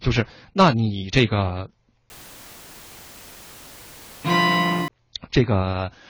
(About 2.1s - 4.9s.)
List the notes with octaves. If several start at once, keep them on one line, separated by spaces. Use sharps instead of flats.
D3 F3 E4 F4 B5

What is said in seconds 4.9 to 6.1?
这个，